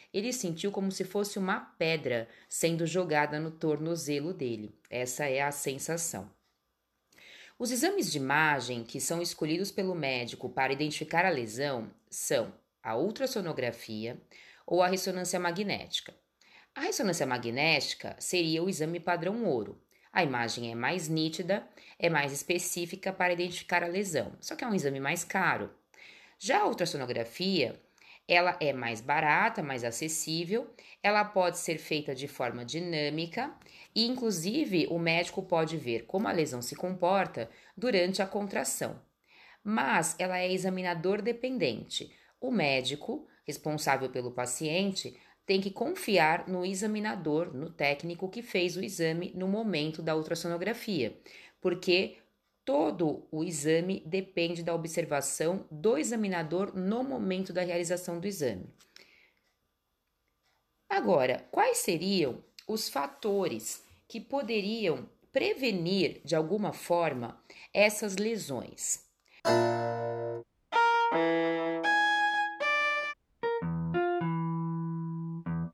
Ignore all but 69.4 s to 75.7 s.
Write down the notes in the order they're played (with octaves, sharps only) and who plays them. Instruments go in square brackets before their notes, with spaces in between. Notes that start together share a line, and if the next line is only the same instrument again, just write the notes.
[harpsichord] A#2 D4 E4
[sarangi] A#4
E3
G#5
D5
[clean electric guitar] A#4
E2
F4
E3
E2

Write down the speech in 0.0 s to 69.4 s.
ele sentiu como se fosse uma pedra sendo jogada no tornozelo dele. Essa é a sensação. Os exames de imagem que são escolhidos pelo médico para identificar a lesão são a ultrassonografia ou a ressonância magnética. A ressonância magnética seria o exame padrão ouro. A imagem é mais nítida, é mais específica para identificar a lesão, só que é um exame mais caro. Já a ultrassonografia, ela é mais barata, mais acessível, ela pode ser feita de forma dinâmica e, inclusive, o médico pode ver como a lesão se comporta durante a contração. Mas ela é examinador dependente. O médico, responsável pelo paciente, tem que confiar no examinador, no técnico que fez o exame no momento da ultrassonografia, porque Todo o exame depende da observação do examinador no momento da realização do exame. Agora, quais seriam os fatores que poderiam prevenir de alguma forma essas lesões?